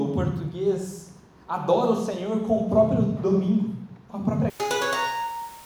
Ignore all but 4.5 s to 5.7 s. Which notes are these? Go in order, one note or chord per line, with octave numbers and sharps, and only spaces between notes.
G#4
B4
C#5
A#5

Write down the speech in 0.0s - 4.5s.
o português, adora o Senhor com o próprio domingo, com a própria